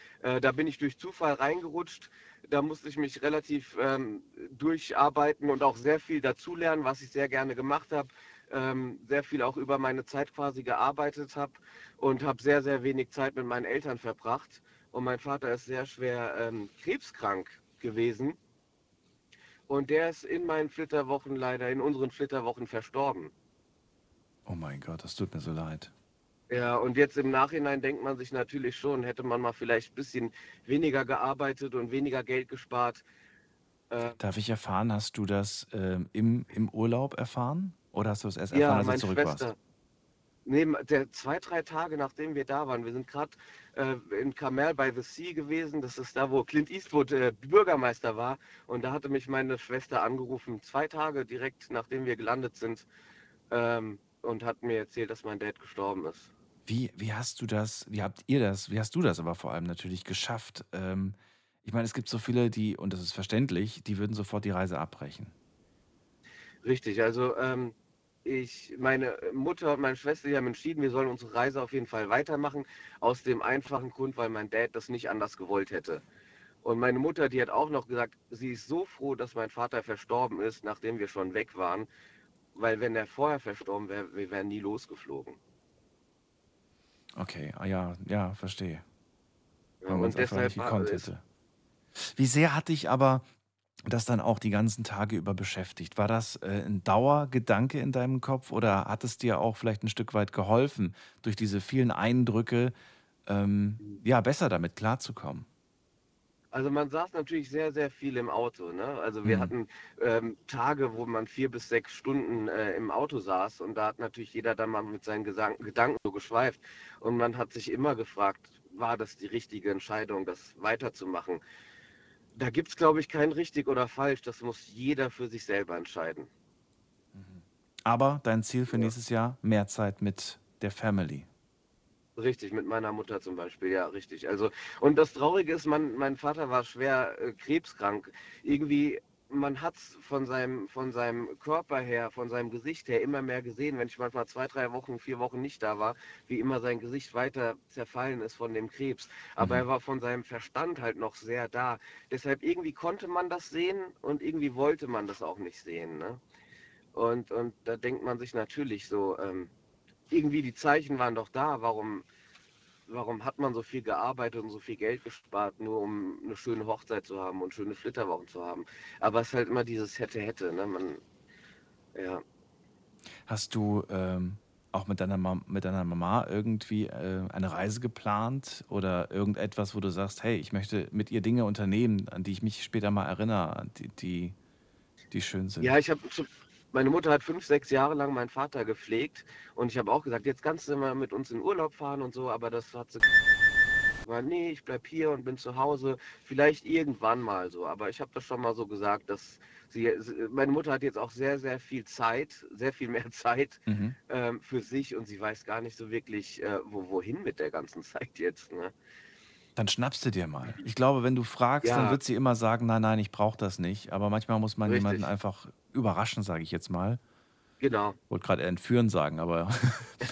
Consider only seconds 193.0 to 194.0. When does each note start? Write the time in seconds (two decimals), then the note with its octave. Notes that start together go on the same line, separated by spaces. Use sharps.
193.03 A6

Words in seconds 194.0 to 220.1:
gemeint, nee, ich bleib hier und bin zu Hause, vielleicht irgendwann mal so, aber ich habe das schon mal so gesagt, dass sie, meine Mutter hat jetzt auch sehr, sehr viel Zeit, sehr viel mehr Zeit Mhm. ähm, für sich und sie weiß gar nicht so wirklich, äh, wo, wohin mit der ganzen Zeit jetzt. Ne? Dann schnappst du dir mal. Ich glaube, wenn du fragst, Ja. dann wird sie immer sagen, nein, nein, ich brauche das nicht. Aber manchmal muss man Richtig. jemanden einfach überraschen, sage ich jetzt mal. Genau. Wollte gerade entführen sagen, aber